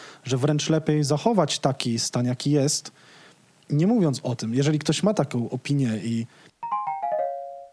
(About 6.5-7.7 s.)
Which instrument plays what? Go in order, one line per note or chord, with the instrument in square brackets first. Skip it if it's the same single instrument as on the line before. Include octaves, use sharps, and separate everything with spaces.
[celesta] A#5
G#5 C6
G5 A#5
F5 G#5
D#5
C#5 F5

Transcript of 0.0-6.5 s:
że wręcz lepiej zachować taki stan, jaki jest, nie mówiąc o tym. Jeżeli ktoś ma taką opinię i